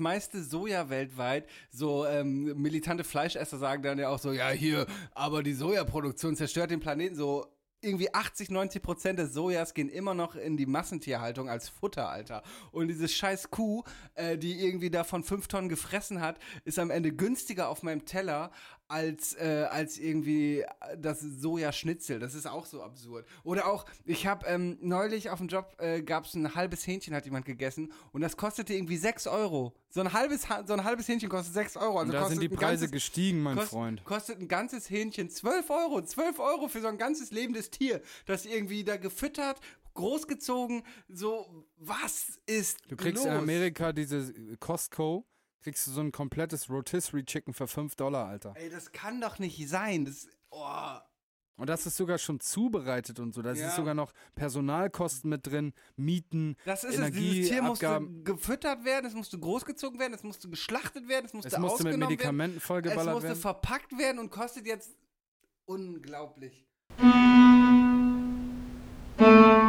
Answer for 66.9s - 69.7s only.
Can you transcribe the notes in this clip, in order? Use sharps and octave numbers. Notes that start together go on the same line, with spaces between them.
B3
A3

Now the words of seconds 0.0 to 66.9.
meiste Soja weltweit, so ähm, militante Fleischesser sagen dann ja auch so, ja, hier, aber die Sojaproduktion zerstört den Planeten so. Irgendwie 80, 90 Prozent des Sojas gehen immer noch in die Massentierhaltung als Futter, Alter. Und diese scheiß Kuh, äh, die irgendwie davon fünf Tonnen gefressen hat, ist am Ende günstiger auf meinem Teller als, äh, als irgendwie das Sojaschnitzel. Das ist auch so absurd. Oder auch, ich habe ähm, neulich auf dem Job äh, gab es ein halbes Hähnchen, hat jemand gegessen und das kostete irgendwie 6 Euro. So ein halbes, Ha- so ein halbes Hähnchen kostet 6 Euro. Also Und da sind die Preise ganzes, gestiegen, mein kost, Freund. Kostet ein ganzes Hähnchen 12 Euro. 12 Euro für so ein ganzes lebendes Tier, das irgendwie da gefüttert, großgezogen, so, was ist Du kriegst los? in Amerika diese äh, Costco, kriegst du so ein komplettes Rotisserie Chicken für 5 Dollar, Alter. Ey, das kann doch nicht sein. Das, oh. Und das ist sogar schon zubereitet und so. Da Ja. ist sogar noch Personalkosten mit drin, Mieten, Das ist es, dieses Tier musste Energieabgaben. gefüttert werden, es musste großgezogen werden, es musste geschlachtet werden, es musste, Es musste mit Medikamenten werden, vollgeballert es musste werden. verpackt werden und kostet jetzt unglaublich.